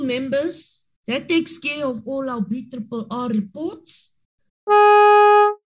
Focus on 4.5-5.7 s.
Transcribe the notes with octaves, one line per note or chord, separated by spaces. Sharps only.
G#4